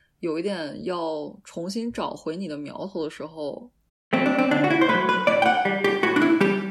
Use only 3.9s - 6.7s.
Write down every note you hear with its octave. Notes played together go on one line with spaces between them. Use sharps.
F#3 A3 C4
D4
C4
D3 D4
F#4
E4
C5
A3 B4
F#3
B4
A2 D5
G5
F#5
G3
G4
A2 F#4
D4
E4
G3 G4